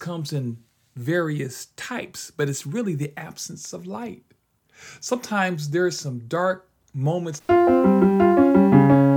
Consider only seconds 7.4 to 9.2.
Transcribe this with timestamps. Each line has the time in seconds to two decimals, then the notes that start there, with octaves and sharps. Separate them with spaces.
7.49 F4
7.67 C4
7.84 G3
8.02 G3
8.20 F4
8.37 C#4
8.54 G3
8.72 C#3
8.90 C#4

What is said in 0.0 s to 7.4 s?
comes in various types, but it's really the absence of light. Sometimes there are some dark moments